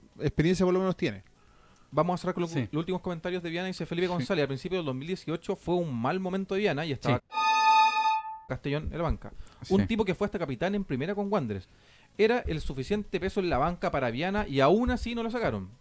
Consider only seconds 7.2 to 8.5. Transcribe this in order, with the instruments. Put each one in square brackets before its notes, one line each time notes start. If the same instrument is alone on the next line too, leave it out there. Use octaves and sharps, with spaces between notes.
[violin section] A5 D#6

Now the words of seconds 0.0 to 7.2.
experiencia por lo menos tiene. Vamos a cerrar con los, Sí. los últimos comentarios de Viana. Dice Felipe Sí. González, al principio del 2018 fue un mal momento de Viana y estaba Sí.